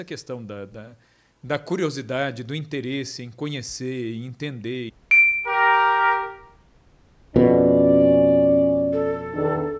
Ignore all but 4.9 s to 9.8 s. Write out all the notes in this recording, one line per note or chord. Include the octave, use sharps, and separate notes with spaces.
D7
G4 A#4
F2 B2 C#4 D5
A4
E2 D#3 D4